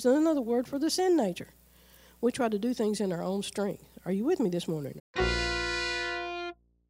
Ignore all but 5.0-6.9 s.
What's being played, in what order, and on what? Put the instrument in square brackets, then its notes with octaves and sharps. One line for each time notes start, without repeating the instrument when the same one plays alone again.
[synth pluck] A#1 F#4 A#6 [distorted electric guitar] F4 [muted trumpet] B4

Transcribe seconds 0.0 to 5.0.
another word for the sin nature. We try to do things in our own strength. Are you with me this morning?